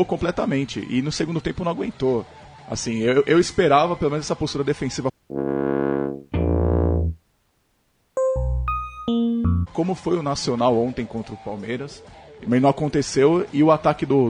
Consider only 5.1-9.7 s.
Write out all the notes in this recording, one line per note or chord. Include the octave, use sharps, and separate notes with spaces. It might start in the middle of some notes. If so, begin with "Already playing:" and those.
C#2
A#1 E2 D4
C5
B1
D#6
A#3
F2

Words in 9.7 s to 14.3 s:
como foi o Nacional ontem contra o Palmeiras, mas não aconteceu e o ataque do,